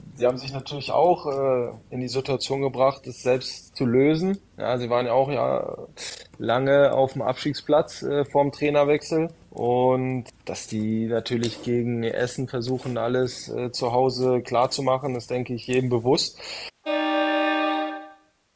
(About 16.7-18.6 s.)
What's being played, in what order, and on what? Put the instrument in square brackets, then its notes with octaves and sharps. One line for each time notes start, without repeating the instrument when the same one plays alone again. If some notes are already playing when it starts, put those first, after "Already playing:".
[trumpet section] C#4 G4 [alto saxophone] D#4 [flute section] D5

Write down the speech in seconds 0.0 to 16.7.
Sie haben sich natürlich auch äh, in die Situation gebracht, es selbst zu lösen. Ja, sie waren ja auch ja lange auf dem Abstiegsplatz äh, vorm Trainerwechsel und dass die natürlich gegen Essen versuchen, alles äh, zu Hause klar zu machen, ist, denke ich, jedem bewusst.